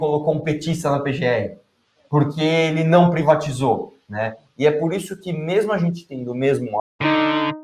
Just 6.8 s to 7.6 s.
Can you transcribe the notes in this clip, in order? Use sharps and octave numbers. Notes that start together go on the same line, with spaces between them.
D3 D#4